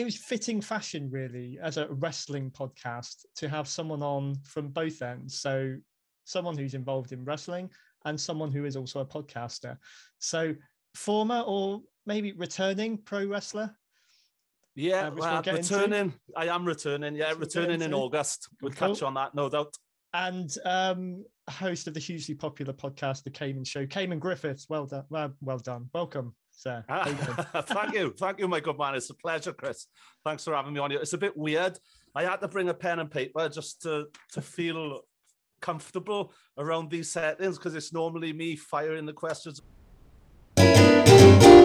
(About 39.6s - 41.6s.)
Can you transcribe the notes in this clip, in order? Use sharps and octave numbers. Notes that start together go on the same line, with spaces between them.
C#4 E4 A#4
B3 D4 E4 A#4
A#2 G3 A#3 E4 G4 A5
G2 F3 G3 G#3 C4
E2 D4 F4 G4 G#4 A#4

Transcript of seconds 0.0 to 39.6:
was fitting fashion, really, as a wrestling podcast, to have someone on from both ends. So someone who's involved in wrestling and someone who is also a podcaster. So former or maybe returning pro wrestler? Yeah, Uh, well, we'll get into. returning. I am returning. Yeah, Which returning in. August. We'll Cool. touch on that, no doubt. And um, host of the hugely popular podcast, The Cayman Show, Cayman Griffiths. Well done. Well, well done. Welcome, sir. Thank you. Thank you, my good man. It's a pleasure, Chris. Thanks for having me on here. It's a bit weird. I had to bring a pen and paper just to, to feel comfortable around these settings because it's normally me firing the questions